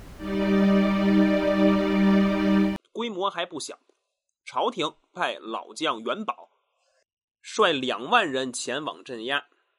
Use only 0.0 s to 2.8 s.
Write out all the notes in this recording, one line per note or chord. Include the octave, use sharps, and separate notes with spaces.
G3 D#4 D5